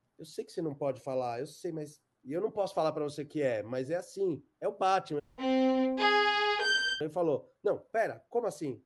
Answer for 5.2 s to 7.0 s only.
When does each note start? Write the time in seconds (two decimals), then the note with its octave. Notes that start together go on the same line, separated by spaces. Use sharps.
5.39 C4
5.99 G#4
6.62 G6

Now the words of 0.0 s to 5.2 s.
eu sei que você não pode falar, eu sei, mas e eu não posso falar para você que é, mas é assim, é o Batman.